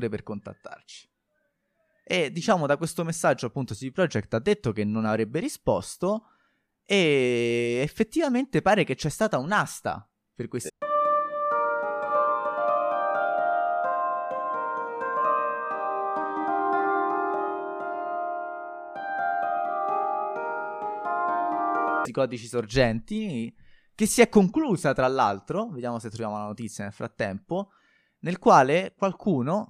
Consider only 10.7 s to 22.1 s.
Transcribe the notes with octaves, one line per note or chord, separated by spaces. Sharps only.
D5
D5
A#4
G#4
D5
C5
D5
F5
D#5
G5
F5
D#5
C5
C5
A#4
A#4
C5
D5
D#5
G4
D#4
G4
F4
F4
G4
G#4
D#5
F5
G5
F5
D#5
G4
G#4
A#4
G#4
F4
D#4
G4
A#4
D#5